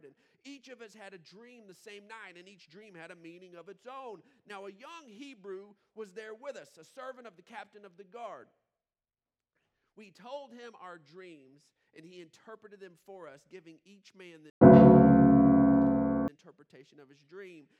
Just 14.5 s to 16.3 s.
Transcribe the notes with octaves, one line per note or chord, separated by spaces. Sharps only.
D2 C#3 F#3 B4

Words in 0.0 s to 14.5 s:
And each of us had a dream the same night, and each dream had a meaning of its own. Now, a young Hebrew was there with us, a servant of the captain of the guard. We told him our dreams, and he interpreted them for us, giving each man the